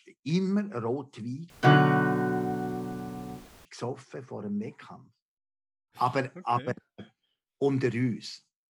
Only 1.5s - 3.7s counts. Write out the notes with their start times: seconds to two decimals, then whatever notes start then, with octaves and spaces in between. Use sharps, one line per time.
1.63 B2 D3 F#3 D#4 F#4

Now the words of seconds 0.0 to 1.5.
immer Rotwein